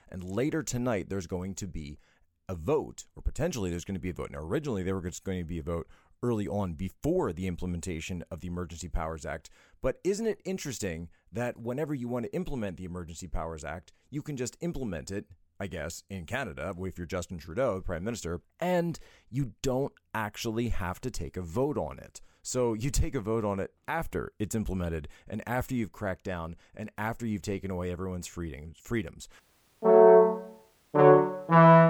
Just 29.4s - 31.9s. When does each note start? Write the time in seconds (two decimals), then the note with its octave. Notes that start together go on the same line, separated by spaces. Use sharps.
29.82 F#3 A3
30.94 D3 F#3
31.50 E3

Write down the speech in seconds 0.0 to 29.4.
And later tonight, there's going to be a vote, or potentially there's going to be a vote. Now, originally, there was going to be a vote early on before the implementation of the Emergency Powers Act. But isn't it interesting that whenever you want to implement the Emergency Powers Act, you can just implement it I guess, in Canada, if you're Justin Trudeau, the Prime Minister, and you don't actually have to take a vote on it. So you take a vote on it after it's implemented and after you've cracked down and after you've taken away everyone's freedoms.